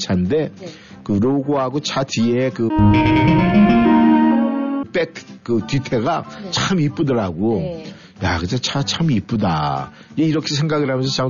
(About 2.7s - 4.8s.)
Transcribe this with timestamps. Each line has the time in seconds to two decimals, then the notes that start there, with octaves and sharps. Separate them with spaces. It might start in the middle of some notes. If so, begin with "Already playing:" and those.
Already playing: D#4
2.78 G#2
2.93 A#2
3.05 A#2
3.15 C3
3.27 F3
3.38 F#3 F4
3.54 G#3
3.69 A#3
3.84 D#4
4.31 C#4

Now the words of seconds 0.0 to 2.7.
차인데 네. 그 로고하고 차 뒤에 그